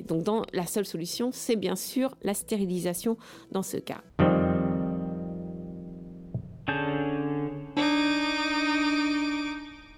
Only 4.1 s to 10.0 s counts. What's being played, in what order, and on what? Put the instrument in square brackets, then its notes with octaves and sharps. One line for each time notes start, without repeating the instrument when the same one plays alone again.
[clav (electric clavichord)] F2 D#3 G3 C4
[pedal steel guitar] D3 C#4 G#4 A5 G6
[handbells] D4 [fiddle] D#4 D6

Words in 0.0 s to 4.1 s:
Donc dans la seule solution, c'est bien sûr la stérilisation dans ce cas.